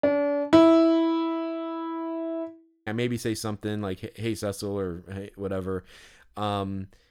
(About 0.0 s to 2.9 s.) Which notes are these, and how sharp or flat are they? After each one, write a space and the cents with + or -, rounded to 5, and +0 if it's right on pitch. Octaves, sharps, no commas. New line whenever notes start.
D4 -35
E4 -5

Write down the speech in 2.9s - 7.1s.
I maybe say something like "Hey Cecil" or "Hey whatever," um,